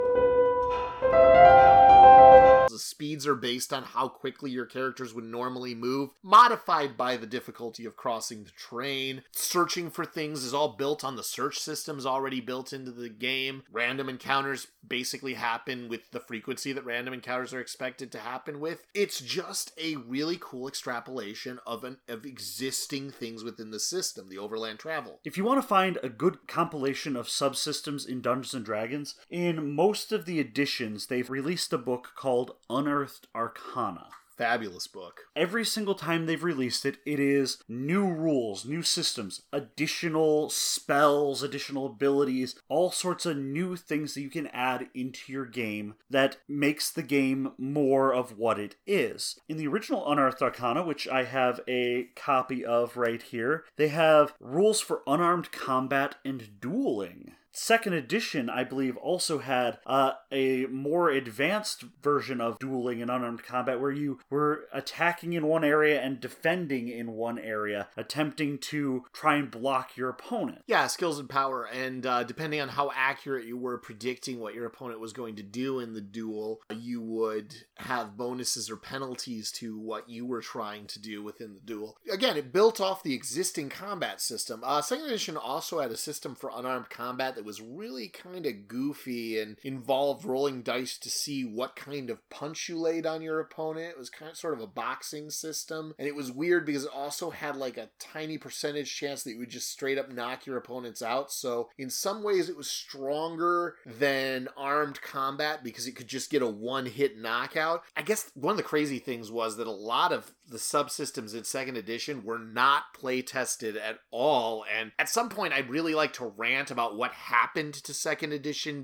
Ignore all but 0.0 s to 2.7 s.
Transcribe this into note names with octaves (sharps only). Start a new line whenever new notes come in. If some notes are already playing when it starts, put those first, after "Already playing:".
Already playing: B4
B4
C5
E5
E5
F5
G5
G5
G5
C5
E5
C5